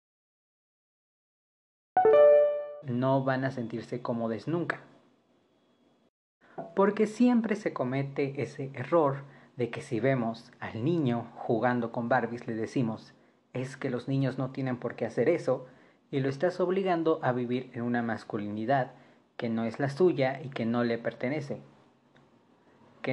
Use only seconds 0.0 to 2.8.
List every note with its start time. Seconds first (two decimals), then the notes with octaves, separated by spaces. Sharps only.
1.97 F#5
2.05 A4
2.13 D5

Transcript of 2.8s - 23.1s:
no van a sentirse cómodos nunca. Porque siempre se comete ese error de que si vemos al niño jugando con Barbies le decimos, es que los niños no tienen por qué hacer eso, y lo estás obligando a vivir en una masculinidad que no es la suya y que no le pertenece, que